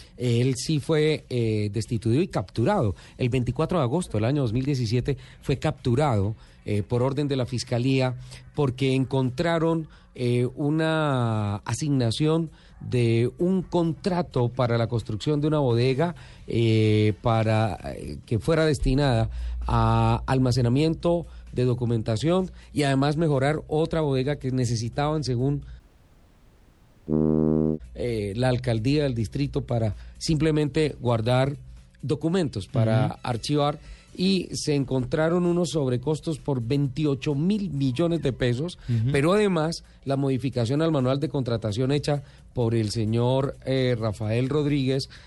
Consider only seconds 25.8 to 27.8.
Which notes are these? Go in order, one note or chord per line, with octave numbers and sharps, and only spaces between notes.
D#2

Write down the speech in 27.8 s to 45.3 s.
eh, la alcaldía del distrito para simplemente guardar documentos para archivar y se encontraron unos sobrecostos por 28 mil millones de pesos, pero además la modificación al manual de contratación hecha por el señor eh, Rafael Rodríguez,